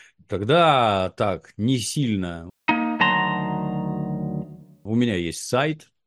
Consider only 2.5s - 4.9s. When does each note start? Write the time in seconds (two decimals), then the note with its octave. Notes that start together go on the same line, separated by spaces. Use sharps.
2.69 A#3 D#4
3.00 D2 D#3 F#3 A5 A#5 C6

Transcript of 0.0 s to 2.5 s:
Тогда так, не сильно.